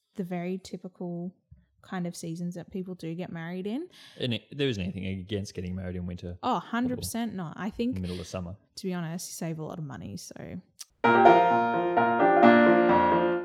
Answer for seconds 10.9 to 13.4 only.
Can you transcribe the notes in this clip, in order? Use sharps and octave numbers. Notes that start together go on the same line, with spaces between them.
A#2 A#4
G4
F3 F4 A#4
A#2
F3
A#2 F4 A#4
F3 D4 G4
F4
A#2 A#3 D4
F3
F2
F3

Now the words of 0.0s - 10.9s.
the very typical kind of seasons that people do get married in. And it, there isn't anything against getting married in winter. Oh, 100% not. I think, middle of summer. To be honest, you save a lot of money. So